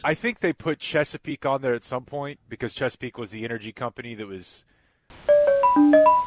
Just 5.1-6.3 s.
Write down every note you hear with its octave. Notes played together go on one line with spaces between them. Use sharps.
D5
C#5
B5
D4
D#5
B5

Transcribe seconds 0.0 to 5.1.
I think they put Chesapeake on there at some point because Chesapeake was the energy company that was.